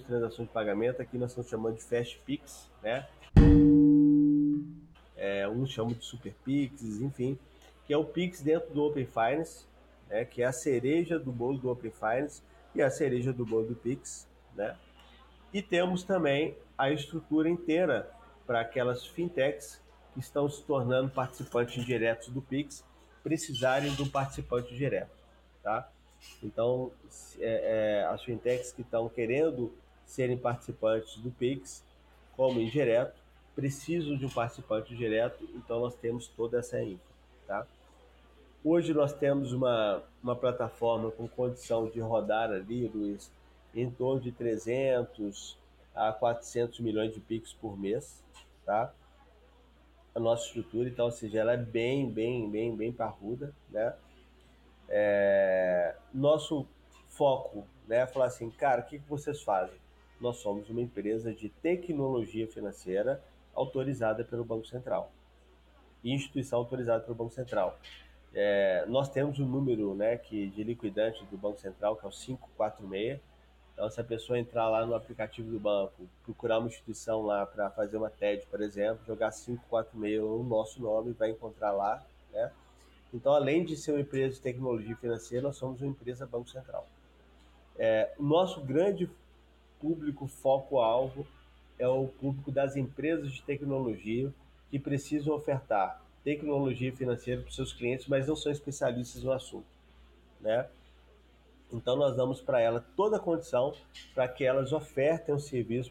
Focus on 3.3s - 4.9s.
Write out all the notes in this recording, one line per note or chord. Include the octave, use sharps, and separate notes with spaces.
D#3 D4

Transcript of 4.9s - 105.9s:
É, uns chamam de Super Pix, enfim, que é o Pix dentro do Open Finance, né? que é a cereja do bolo do Open Finance e a cereja do bolo do Pix né? E temos também a estrutura inteira para aquelas fintechs estão se tornando participantes diretos do Pix, precisarem do participante direto, tá? Então, é, é, as fintechs que estão querendo serem participantes do Pix, como indireto, precisam de um participante direto, então nós temos toda essa info, tá? Hoje nós temos uma, uma plataforma com condição de rodar ali, Luiz, em torno de 300 a 400 milhões de Pix por mês, tá? A nossa estrutura, então, ou seja, ela é bem, bem, bem, bem parruda, né? É, nosso foco, né, é falar assim, cara, o que, que vocês fazem? Nós somos uma empresa de tecnologia financeira autorizada pelo Banco Central, instituição autorizada pelo Banco Central. É, nós temos um número né, que, de liquidante do Banco Central, que é o 546, então, se a pessoa entrar lá no aplicativo do banco, procurar uma instituição lá para fazer uma TED, por exemplo, jogar 546 o nosso nome, vai encontrar lá. Né? Então, além de ser uma empresa de tecnologia financeira, nós somos uma empresa Banco Central. É, o nosso grande público foco-alvo é o público das empresas de tecnologia que precisam ofertar tecnologia financeira para os seus clientes, mas não são especialistas no assunto. Né? Então nós damos para ela toda a condição para que elas ofertem um serviço